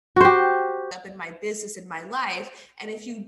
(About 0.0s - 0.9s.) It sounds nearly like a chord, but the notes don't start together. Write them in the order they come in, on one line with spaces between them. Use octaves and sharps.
F#4 C5 G4